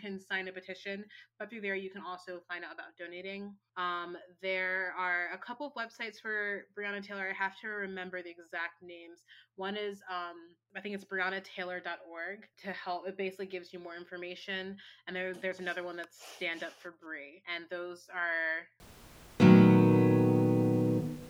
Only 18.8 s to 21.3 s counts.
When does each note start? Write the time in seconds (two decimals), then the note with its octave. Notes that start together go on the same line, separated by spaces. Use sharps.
19.40 A#2 D#3 F#3 A3 B3